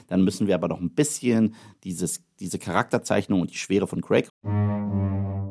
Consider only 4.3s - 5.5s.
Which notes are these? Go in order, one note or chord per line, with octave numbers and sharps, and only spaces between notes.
G#2
G2